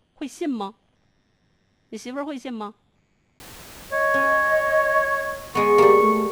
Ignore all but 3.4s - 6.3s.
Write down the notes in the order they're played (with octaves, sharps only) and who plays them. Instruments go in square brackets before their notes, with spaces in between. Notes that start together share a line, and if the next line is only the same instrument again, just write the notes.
[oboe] C#5 [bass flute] D#5
[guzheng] C#4
[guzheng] G#3 B3 [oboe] C#6
[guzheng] G3 A#3 [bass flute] G4
[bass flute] A3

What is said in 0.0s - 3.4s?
会信吗？你媳妇儿会信吗？